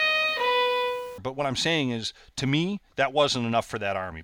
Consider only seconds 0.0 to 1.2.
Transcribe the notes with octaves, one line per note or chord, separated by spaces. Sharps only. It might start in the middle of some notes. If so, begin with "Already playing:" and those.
Already playing: D#5
B4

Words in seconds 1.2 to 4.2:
But what I'm saying is, to me, that wasn't enough for that army.